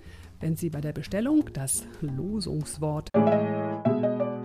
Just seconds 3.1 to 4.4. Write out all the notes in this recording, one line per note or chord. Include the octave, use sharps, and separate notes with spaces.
A2 E3 G#3 D5
E5
D#5
B2 G#3 E5
D#5
D5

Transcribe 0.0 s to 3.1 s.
Wenn Sie bei der Bestellung das Losungswort